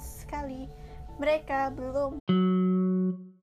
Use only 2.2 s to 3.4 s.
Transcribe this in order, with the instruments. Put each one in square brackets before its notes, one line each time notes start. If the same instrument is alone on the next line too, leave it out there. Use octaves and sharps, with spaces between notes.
[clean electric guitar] F#3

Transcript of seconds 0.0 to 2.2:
sekali mereka belum